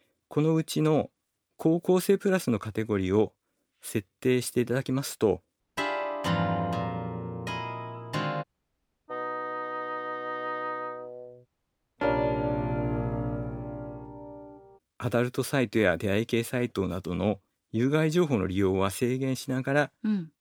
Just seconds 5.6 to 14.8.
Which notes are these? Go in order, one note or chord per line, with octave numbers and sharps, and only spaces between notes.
D4 E4 F4 G4 G#4 E5
F2 G#2 E3 F#3 G3 F4
A#2
E4 G#4 A#4 D#5
D3 D#3 G#3 C4 F4 F#4
B2 D#4
A#1 C3 G3 C#4 D4 F4 A#4